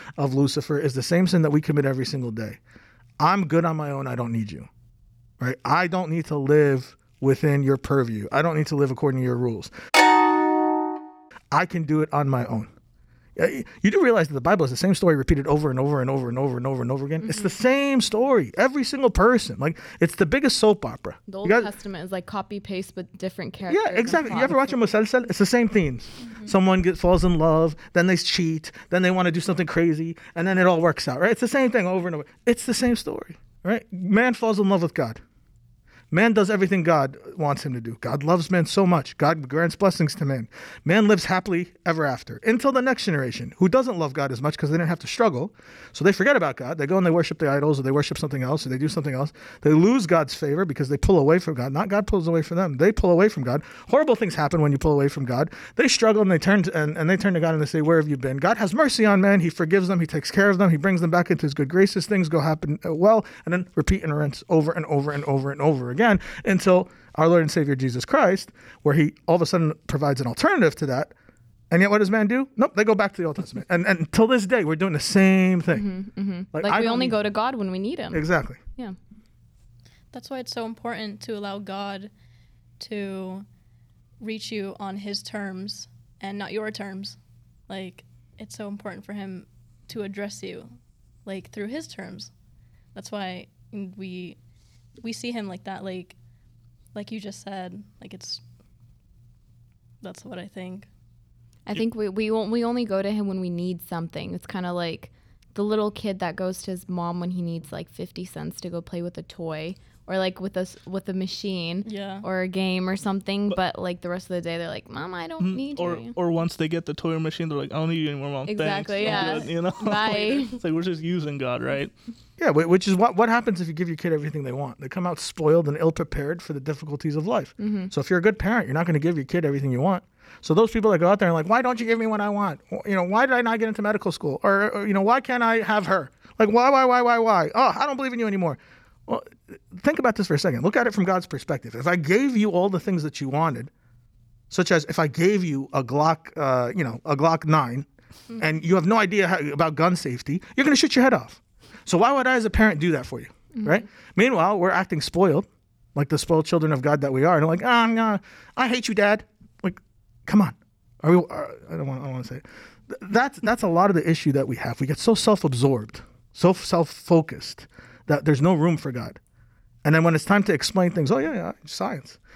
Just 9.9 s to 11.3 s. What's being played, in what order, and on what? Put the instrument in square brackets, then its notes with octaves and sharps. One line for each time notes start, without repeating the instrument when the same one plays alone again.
[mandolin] D#4 F#4 A5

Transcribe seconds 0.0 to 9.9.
of Lucifer, is the same sin that we commit every single day. I'm good on my own. I don't need you, right? I don't need to live within your purview. I don't need to live according to your rules.